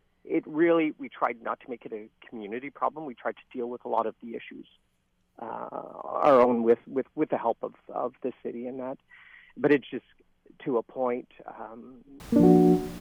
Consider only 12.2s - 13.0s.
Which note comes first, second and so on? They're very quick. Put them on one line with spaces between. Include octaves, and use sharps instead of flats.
A#3 D4 F3 F#4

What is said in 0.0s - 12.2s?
it really we tried not to make it a community problem. We tried to deal with a lot of the issues uh, our own with with with the help of of the city and that, but it's just to a point um,